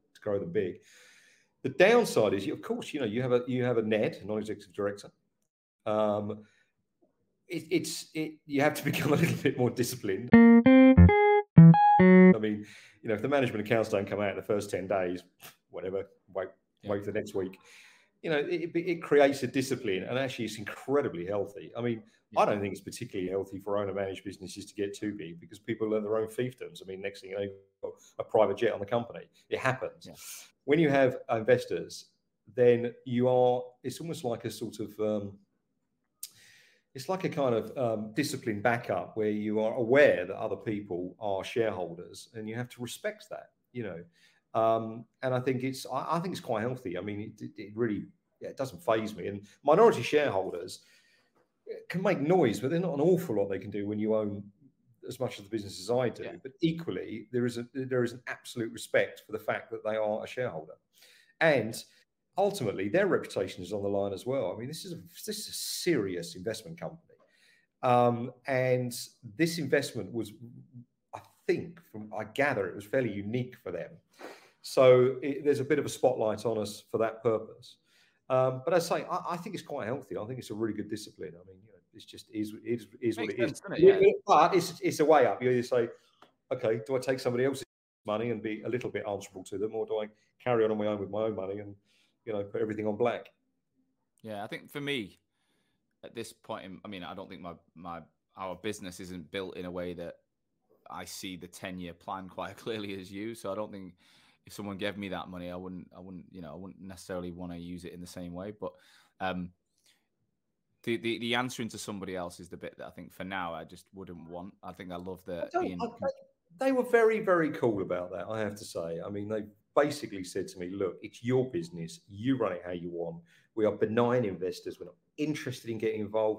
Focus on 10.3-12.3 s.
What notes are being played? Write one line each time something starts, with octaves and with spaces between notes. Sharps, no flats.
A#3
C4
F2
G#4
E3
G#5
F#3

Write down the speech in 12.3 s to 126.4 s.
I mean, you know, if the management accounts don't come out in the first ten days, whatever, wait yeah. wait for the next week. You know, it, it, creates a discipline, and actually, it's incredibly healthy. I mean, yeah. I don't think it's particularly healthy for owner-managed businesses to get too big because people learn their own fiefdoms. I mean, next thing you know, you've got a private jet on the company. It happens. Yeah. When you have investors, then you are. It's almost like a sort of um, it's like a kind of um, discipline backup where you are aware that other people are shareholders and you have to respect that you know? Um, and i think it's I, I, think it's quite healthy. I mean it, it really yeah, it doesn't phase me. And minority shareholders can make noise but they're not an awful lot they can do when you own as much of the business as i do. Yeah. but equally there is a there is an absolute respect for the fact that they are a shareholder. And ultimately their reputation is on the line as well. I mean, this is a, this is a serious investment company, um, and this investment was, I think, from I gather, it was fairly unique for them. So it, there's a bit of a spotlight on us for that purpose. Um, but I say, I, I, think it's quite healthy. I think it's a really good discipline. I mean, you know, it's just is is, is what it sense, is. It? Yeah. But it's it's a way up. You say, okay, do I take somebody else's money and be a little bit answerable to them, or do I carry on on my own with my own money and you know put everything on black. Yeah, I think for me, at this point, in, I mean, I don't think my my our business isn't built in a way that I see the ten year plan quite clearly as you. So I don't think if someone gave me that money, I wouldn't I wouldn't you know I wouldn't necessarily want to use it in the same way. But um, the, the the answering to somebody else is the bit that I think for now I just wouldn't want. I think I love that. Being... They were very very cool about that. I have to say. I mean, they basically said to me, look, it's your business. You run it how you want. We are benign investors. We're not interested in getting involved.